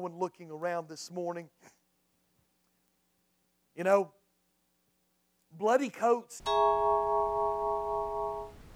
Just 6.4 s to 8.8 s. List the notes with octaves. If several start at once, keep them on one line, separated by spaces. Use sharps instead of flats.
G#4 E5 G#5 A#5 C#6